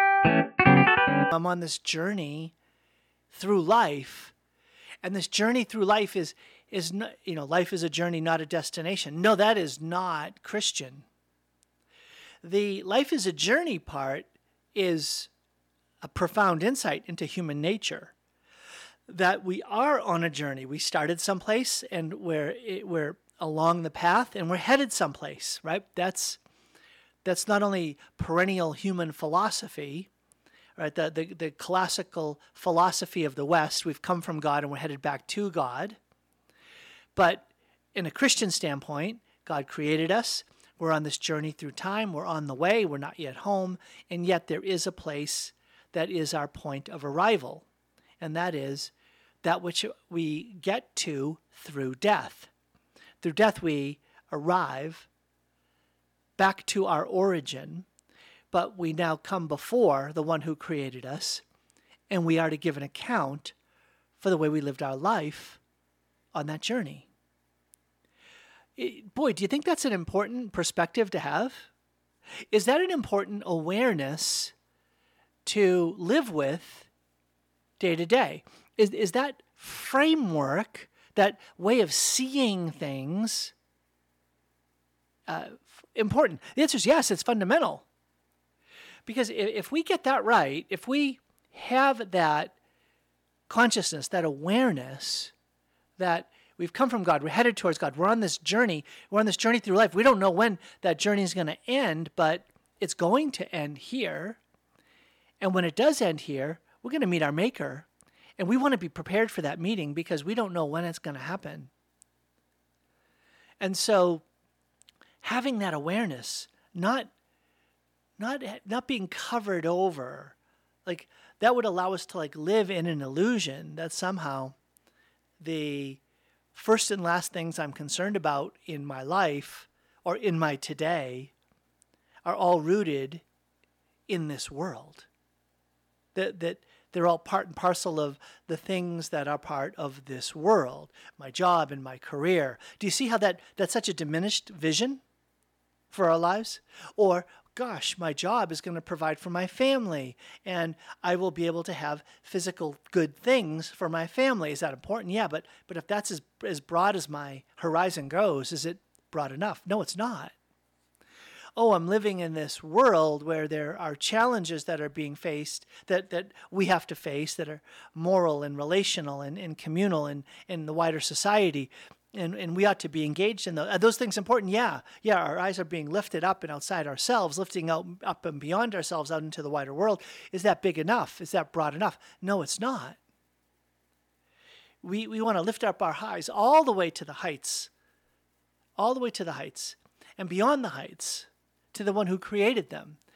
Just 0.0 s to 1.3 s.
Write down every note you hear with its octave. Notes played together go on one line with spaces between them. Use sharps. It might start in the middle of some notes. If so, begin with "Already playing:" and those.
Already playing: G4
E3 A3 C#4
F#4
C#3 F#3 B3 G4
G4
F#4 A4
G4 B4
D3 G3 C#4